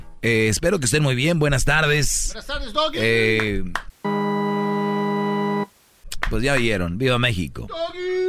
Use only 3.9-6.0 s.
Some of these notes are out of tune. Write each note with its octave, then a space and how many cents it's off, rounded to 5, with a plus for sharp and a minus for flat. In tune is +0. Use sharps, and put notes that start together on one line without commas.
D#3 +0 G#3 -30 B5 +0